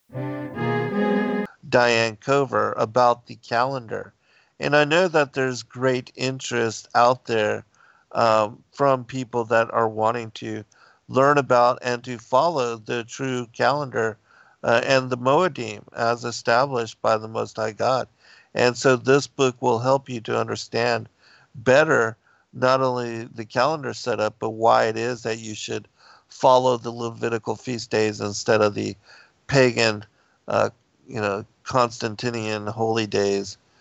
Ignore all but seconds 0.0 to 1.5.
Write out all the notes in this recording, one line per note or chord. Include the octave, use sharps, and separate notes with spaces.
C3 D4
B2 D#3 A#3 F4 G#4
F#3 G#3 B3 C4 G#4